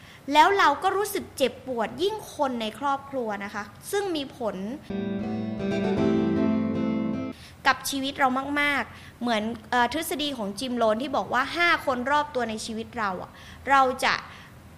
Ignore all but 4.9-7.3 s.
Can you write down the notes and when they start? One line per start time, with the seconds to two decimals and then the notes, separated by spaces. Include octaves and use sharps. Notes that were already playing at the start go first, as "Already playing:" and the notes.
Already playing: A2 G3 B3
5.19 A2 G3 B3
5.58 A2 G3 B3
5.71 E4 G4
5.84 F#4 A4
5.97 G2 E3 A3 C4 E4 G4
6.36 G2 E3 A3 C4
6.74 G2 E3 A3 C4
7.13 E3 A3 C4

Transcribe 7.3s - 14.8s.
กับชีวิตเรา มาก ๆ เหมือนทฤษฎีของ Jim Rohn ที่บอกว่า 5 คนรอบตัวในชีวิตเราอะ เราจะ